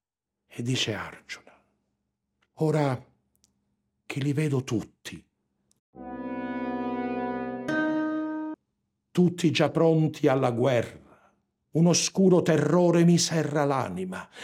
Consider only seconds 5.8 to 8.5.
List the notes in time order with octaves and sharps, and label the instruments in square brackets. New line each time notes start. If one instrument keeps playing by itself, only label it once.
[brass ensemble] C2 B3
[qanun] D#4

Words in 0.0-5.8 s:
E dice Arjuna, ora che li vedo tutti,